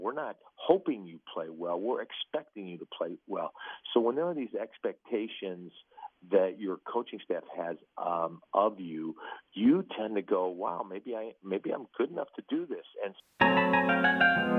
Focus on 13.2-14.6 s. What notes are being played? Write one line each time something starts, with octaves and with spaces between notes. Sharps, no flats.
F#3 A3 C4 G#5 A#5
A5 B5
G#5 A#5
F5 G5
F#5 G#5
F5 G5
F3 G#3 B3